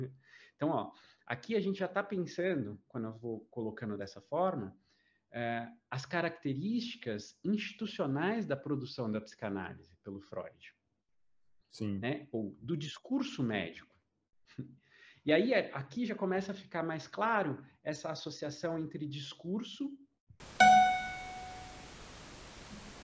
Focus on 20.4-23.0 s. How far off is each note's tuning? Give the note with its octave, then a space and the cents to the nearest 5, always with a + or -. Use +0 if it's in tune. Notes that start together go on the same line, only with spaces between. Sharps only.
F#5 +0